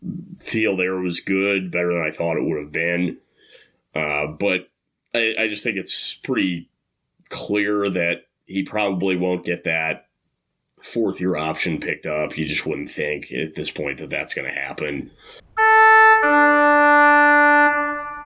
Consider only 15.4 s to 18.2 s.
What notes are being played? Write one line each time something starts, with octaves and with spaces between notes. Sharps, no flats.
A4
D4